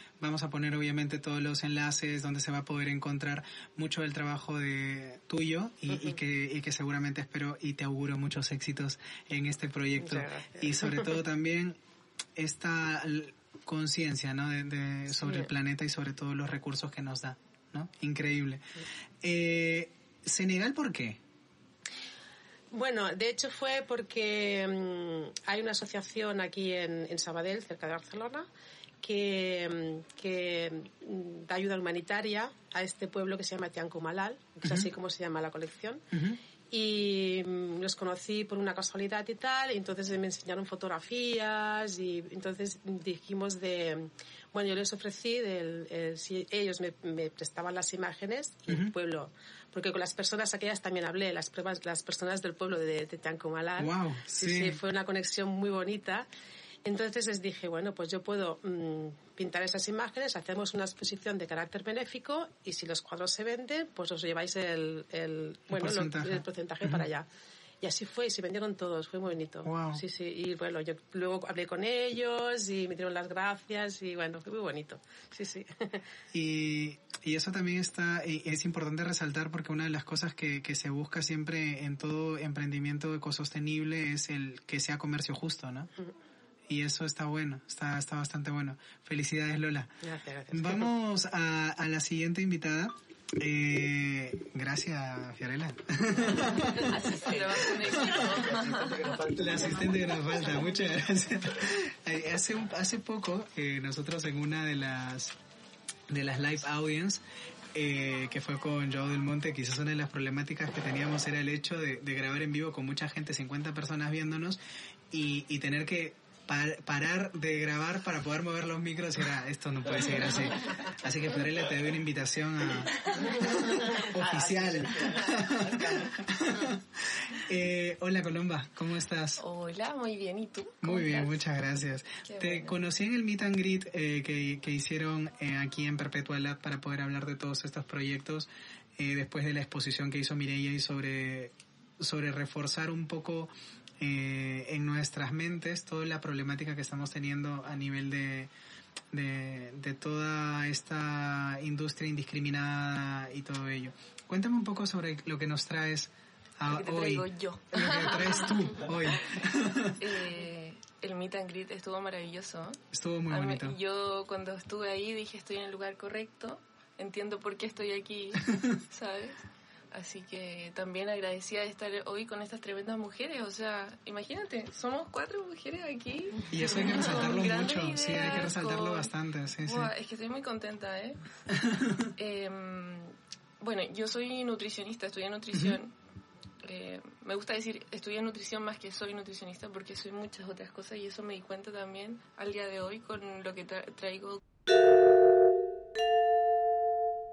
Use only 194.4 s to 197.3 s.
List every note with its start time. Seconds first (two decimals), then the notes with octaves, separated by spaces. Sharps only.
194.67 F#4 G4 A4 A#4 E5 F5
195.95 A4 F5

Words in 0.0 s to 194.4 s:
Vamos a poner obviamente todos los enlaces donde se va a poder encontrar mucho del trabajo de tuyo y, que, y que seguramente espero y te auguro muchos éxitos en este proyecto. Y sobre todo también esta conciencia ¿no? de, sobre el planeta y sobre todos los recursos que nos da. ¿no? Increíble. Eh, Senegal, ¿por qué? Bueno, de hecho fue porque mm, hay una asociación aquí en, en Sabadell, cerca de Barcelona, que, que da ayuda humanitaria a este pueblo que se llama Tiancomalal, que es así como se llama la colección. Y mm, los conocí por una casualidad y tal, y entonces me enseñaron fotografías y entonces dijimos de, bueno, yo les ofrecí, si ellos me, prestaban las imágenes y el pueblo, porque con las personas aquellas también hablé, las, pruebas, las personas del pueblo de, de Tiancomalal. Wow, sí, fue una conexión muy bonita. Entonces les dije, bueno, pues yo puedo mm, pintar esas imágenes, hacemos una exposición de carácter benéfico y si los cuadros se venden, pues os lleváis el, el, bueno, porcentaje, el porcentaje para allá. Y así fue, y se vendieron todos, fue muy bonito. Wow. Sí, sí, y bueno, yo luego hablé con ellos y me dieron las gracias y bueno, fue muy bonito. Sí, sí. Y, y eso también está, y es importante resaltar porque una de las cosas que, que se busca siempre en todo emprendimiento ecosostenible es el que sea comercio justo, ¿no? Y eso está bueno, está, está bastante bueno. Felicidades Lola. Gracias, gracias. Vamos a, a la siguiente invitada. Eh, gracias, Fiorella. La asistente que nos falta, muchas gracias. Eh, Hace, un- hace poco, eh, nosotros en una de las, de las live audience, eh, que fue con Joao del Monte, quizás una de las problemáticas que teníamos era el hecho de, de grabar en vivo con mucha gente, 50 personas viéndonos, y, y tener que par- parar de grabar para poder mover los micros y era, esto no puede seguir así. Así que Fiorella te doy una invitación a, oficial. Eh, hola Colomba, ¿cómo estás? Hola, muy bien. ¿Y tú? ¿Cómo Muy bien, estás? muchas gracias. Qué Te bueno. conocí en el Meet and Greet eh, que, que hicieron eh, aquí en Perpetua Lab para poder hablar de todos estos proyectos eh, después de la exposición que hizo Mireia y sobre, sobre reforzar un poco eh, en nuestras mentes toda la problemática que estamos teniendo a nivel de, de, de toda esta industria indiscriminada y todo ello. Cuéntame un poco sobre lo que nos traes a Lo que te hoy. traigo yo. Lo que traes tú hoy. Eh, el meet and greet estuvo maravilloso. Estuvo muy bonito. Yo cuando estuve ahí dije estoy en el lugar correcto, entiendo por qué estoy aquí, ¿sabes? Así que también agradecida de estar hoy con estas tremendas mujeres. O sea, imagínate, somos cuatro mujeres aquí. Y eso hay que resaltarlo mucho, sí, hay que resaltarlo con- bastante, sí, sí. Buah, es que estoy muy contenta, ¿eh? Em, bueno, yo soy nutricionista, estudié nutrición. Eh, me gusta decir estudié nutrición más que soy nutricionista porque soy muchas otras cosas y eso me di cuenta también al día de hoy con lo que tra- traigo